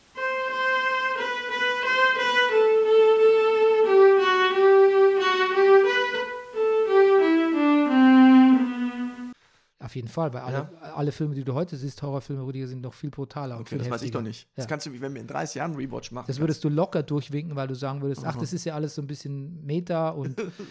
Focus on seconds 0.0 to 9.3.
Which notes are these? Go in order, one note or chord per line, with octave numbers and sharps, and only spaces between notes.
C5
C5
B4
B4
C5
B4
A4
A4
A4
G4
F#4
G4
F#4
G4
B4
A4
G4
E4
D4
C4
B3